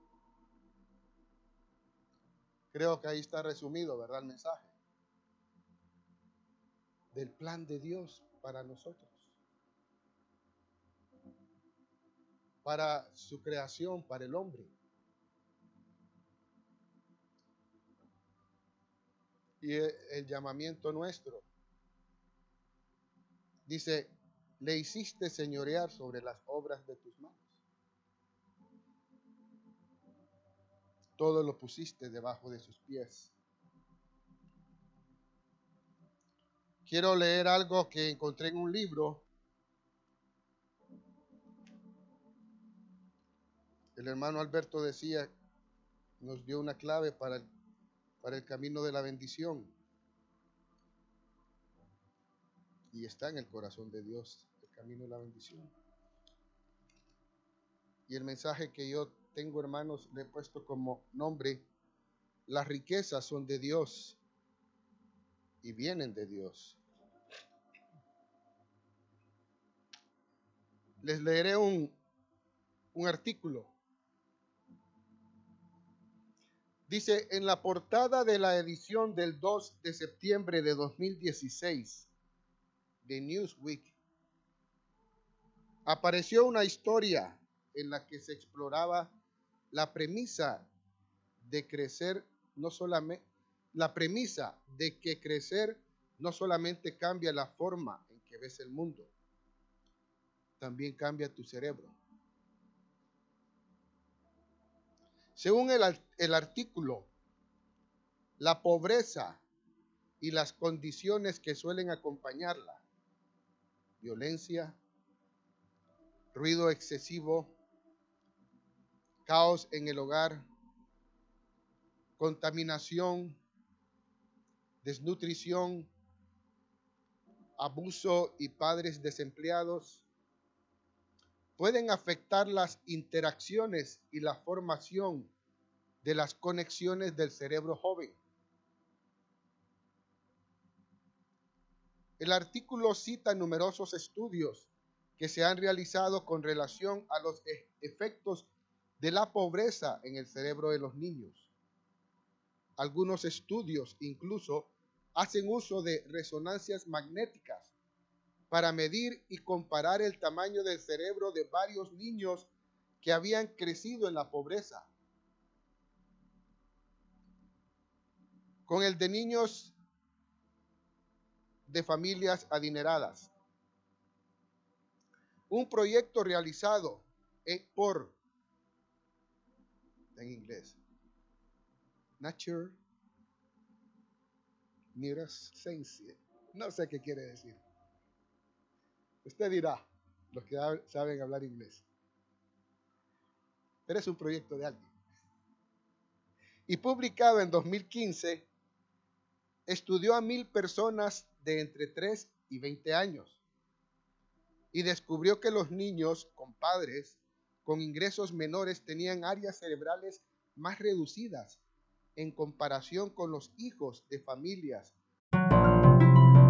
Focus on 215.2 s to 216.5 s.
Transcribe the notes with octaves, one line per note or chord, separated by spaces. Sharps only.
F#3
A#1
F6
C3
E4
B5
A#1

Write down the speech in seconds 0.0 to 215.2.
Creo que ahí está resumido, ¿verdad? El mensaje del plan de Dios para nosotros. Para su creación, para el hombre. Y el, llamamiento nuestro dice, le hiciste señorear sobre las obras de tus manos. Todo lo pusiste debajo de sus pies. Quiero leer algo que encontré en un libro El hermano Alberto decía, nos dio una clave para el, para el camino de la bendición. Y está en el corazón de Dios, el camino de la bendición. Y el mensaje que yo tengo, hermanos, le he puesto como nombre, las riquezas son de Dios y vienen de Dios. Les leeré un, un artículo Dice, en la portada de la edición del 2 de septiembre de 2016 de Newsweek, apareció una historia en la que se exploraba la premisa de crecer, no solamente, la premisa de que crecer no solamente cambia la forma en que ves el mundo, también cambia tu cerebro. Según el, artículo, la pobreza y las condiciones que suelen acompañarla, violencia, ruido excesivo, caos en el hogar, contaminación, desnutrición, abuso y padres desempleados, pueden afectar las interacciones y la formación de las conexiones del cerebro joven. El artículo cita numerosos estudios que se han realizado con relación a los e-, efectos de la pobreza en el cerebro de los niños. Algunos estudios incluso hacen uso de resonancias magnéticas para medir y comparar el tamaño del cerebro de varios niños que habían crecido en la pobreza, con el de niños de familias adineradas. Un proyecto realizado por, en inglés, Nature Neuroscience. No sé qué quiere decir. Usted dirá, los que saben hablar inglés. Pero es un proyecto de alguien. Y publicado en 2015, estudió a mil personas de entre 3 y 20 años y descubrió que los niños con padres con ingresos menores tenían áreas cerebrales más reducidas en comparación con los hijos de familias